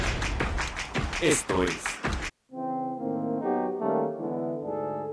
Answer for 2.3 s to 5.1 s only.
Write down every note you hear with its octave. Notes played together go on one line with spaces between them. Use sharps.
C#3 E3 C4
A2 D#3 A#3 C4
F#3 B3 D#4 F#4 G4
D#3 G3 A3 A#3 C#4
D3 E3 G#3 B3 E4
D2 G#2 D4 G#4 A4